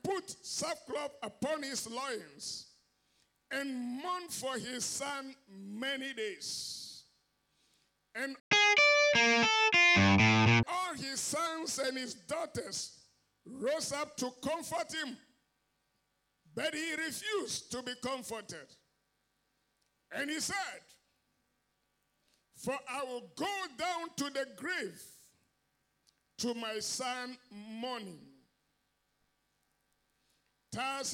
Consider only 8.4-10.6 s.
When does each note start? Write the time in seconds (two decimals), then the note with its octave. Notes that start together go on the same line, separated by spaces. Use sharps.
8.53 G#4
8.78 D5
9.15 A#3
9.43 A4
9.74 F4
9.96 G2
10.20 A2
10.47 A#2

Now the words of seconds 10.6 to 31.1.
all his sons and his daughters rose up to comfort him but he refused to be comforted. And he said, For I will go down to the grave to my son mourning. Thus